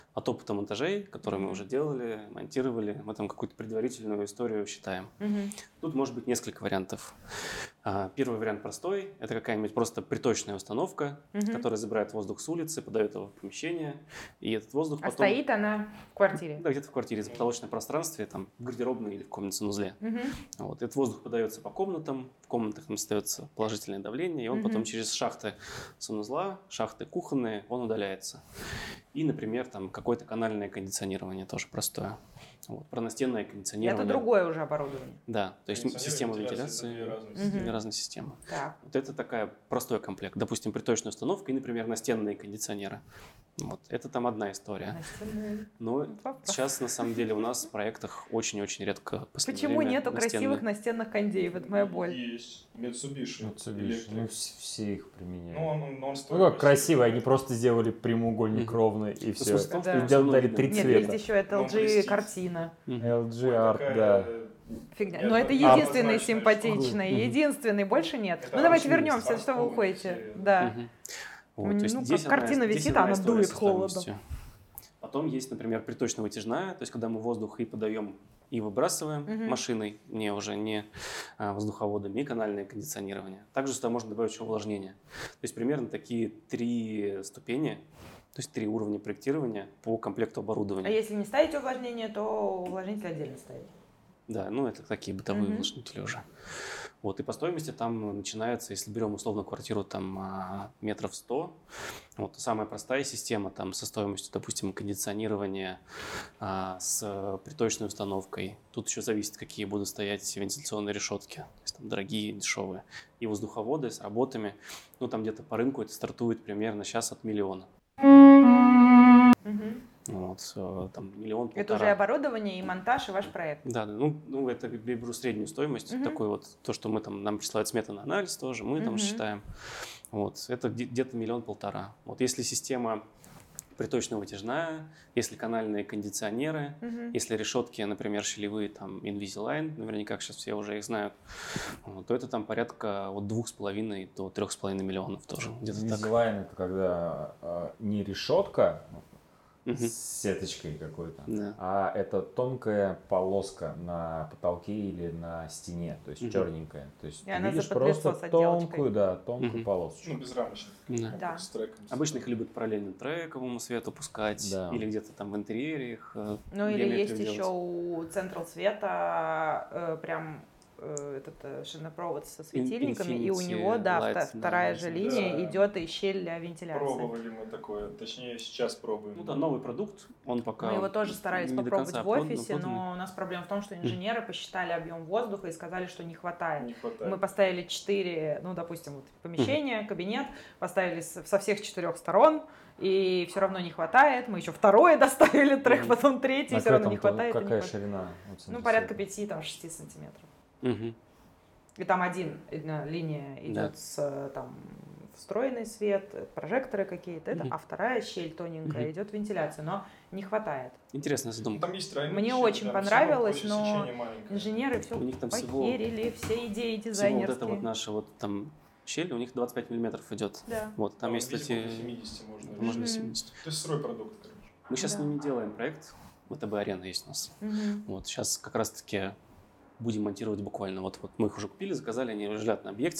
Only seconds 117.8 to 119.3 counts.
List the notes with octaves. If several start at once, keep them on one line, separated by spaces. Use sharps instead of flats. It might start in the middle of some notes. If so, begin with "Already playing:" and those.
C#4
B3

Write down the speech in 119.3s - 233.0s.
Мгм. Вот, э, там миллион Это полтора. уже оборудование и монтаж, и ваш проект. Да, да, ну, ну это я беру среднюю стоимость, Мгм. такой вот, то, что мы там, нам присылают сметы на анализ тоже, мы там Мгм. считаем. Вот, это где- где-то миллион-полтора. Вот если система приточно-вытяжная, если канальные кондиционеры, Мгм. если решетки, например, щелевые, там, Invisalign, наверняка сейчас все уже их знают, то это там порядка от двух с половиной до трех с половиной миллионов тоже. Где-то так. Дизайн это когда а, не решетка С сеточкой какой-то, Да. а это тонкая полоска на потолке или на стене, то есть Мгм. черненькая. То есть И ты она видишь просто тонкую, да, тонкую Мгм. полосочку. Ну, безрамочный. Да. Да. С треком. Обычно их любят параллельно трековому свету пускать, Да. или где-то там в интерьере их э, Ну или есть делать. еще у Централ Света э, прям этот э, шинопровод со светильниками, и у Infinity него, да, Light, вта- да, вторая да. же линия Да. идет и щель для вентиляции. Пробовали мы такое. Точнее, сейчас пробуем. Ну да, новый продукт, он пока Мы его тоже старались не до попробовать конца в офисе, продан. но у нас проблема в том, что инженеры посчитали объем воздуха и сказали, что не хватает. Не хватает. Мы поставили четыре, ну, допустим, вот помещение, кабинет, поставили со всех четырех сторон, и все равно не хватает. Мы еще второе доставили трек, потом третий, все равно не хватает. и не Какая хватает. ширина? Ну, порядка света? 5-6 сантиметров. Мгм. И там один одна линия идет Да. с там встроенный свет, прожекторы какие-то, это, Мгм. а вторая щель тоненькая Мгм. идет вентиляция, но не хватает. Интересная задумка. Там есть Мне щели, очень да, понравилось, всего но. Инженеры все У них там всего- похерили, все идеи Всего вот дизайнерские. это вот наша вот там щель, у них 25 миллиметров идет. Да. Вот, там Да, есть, до 70 можно. можно Мгм. 70. То есть сырой продукт, короче. Мы сейчас Да. с ними делаем проект, ВТБ Арена есть у нас. Мгм. Вот, сейчас как раз-таки будем монтировать буквально. Вот, вот мы их уже купили, заказали, они лежат на объекте.